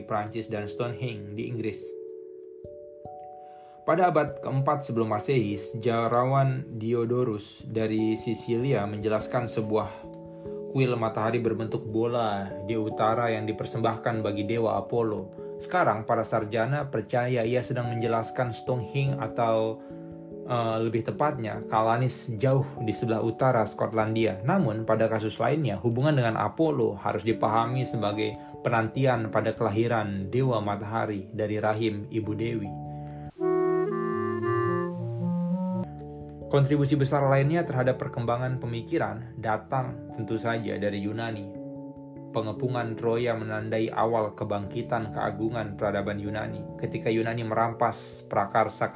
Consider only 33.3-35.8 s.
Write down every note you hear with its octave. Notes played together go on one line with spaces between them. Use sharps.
E3 E4 F#4
E3
G#4
A3 F4 G4
G#2
A#2 F4 G4
F3
A#2
F3
F#3
A#2